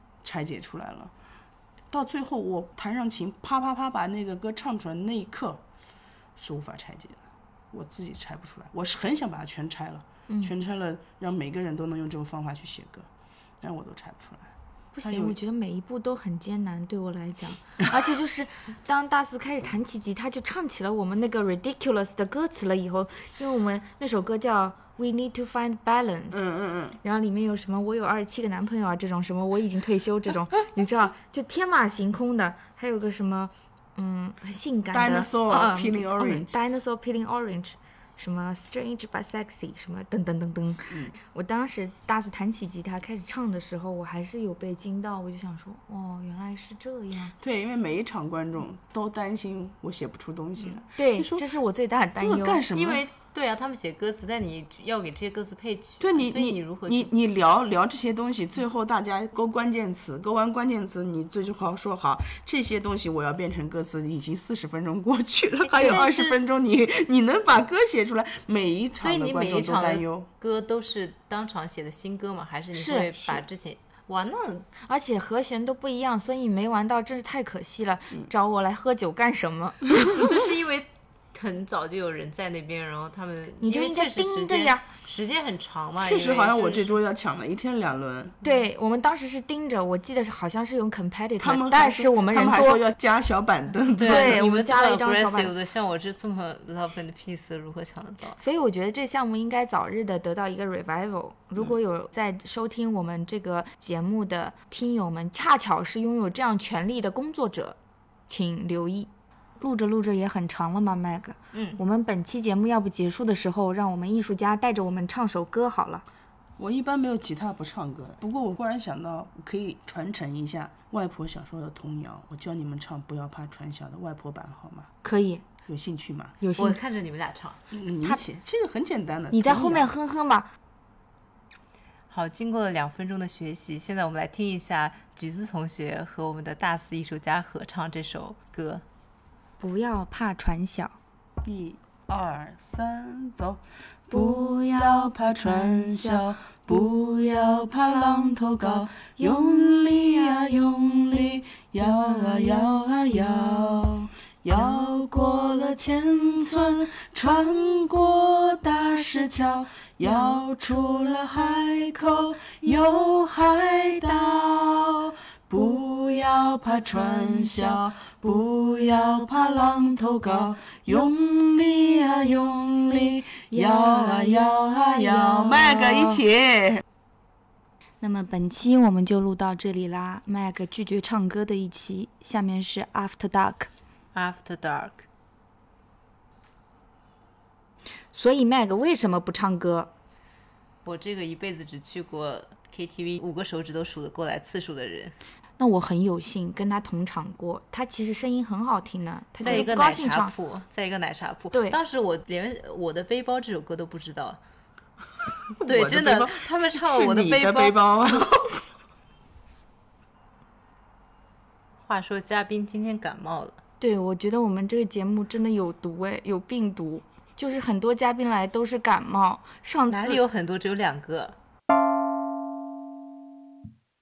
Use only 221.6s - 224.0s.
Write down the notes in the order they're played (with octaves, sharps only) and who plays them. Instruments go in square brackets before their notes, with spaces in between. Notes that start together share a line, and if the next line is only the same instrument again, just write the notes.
[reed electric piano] C#4 E5 F5 A5 C6 D6